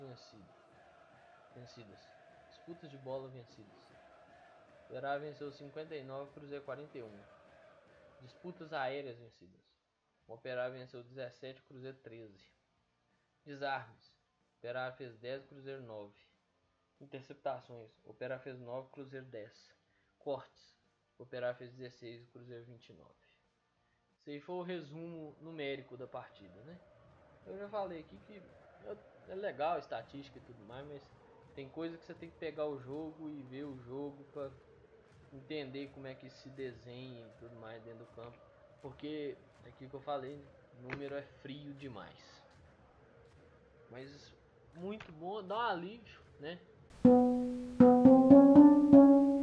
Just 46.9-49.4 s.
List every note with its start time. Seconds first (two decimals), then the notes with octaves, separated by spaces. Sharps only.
47.05 B3
47.80 B3
48.05 C4
48.30 C#4
48.56 D4
48.93 C#4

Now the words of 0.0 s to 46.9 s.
vencidas. Vencidas. Disputas de bola vencidas. O Operário venceu 59, Cruzeiro 41. Disputas aéreas vencidas. O venceu 17, Cruzeiro 13. Desarmes. O Operário fez 10, Cruzeiro 9. Interceptações. O Operário fez 9, Cruzeiro 10. Cortes. O Operário fez 16 e o Cruzeiro 29. Esse aí foi o resumo numérico da partida, né? Eu já falei aqui que é legal a estatística e tudo mais, mas tem coisa que você tem que pegar o jogo e ver o jogo para entender como é que se desenha e tudo mais dentro do campo. Porque, é aquilo que eu falei, né? número é frio demais. Mas muito bom, dá um alívio, né?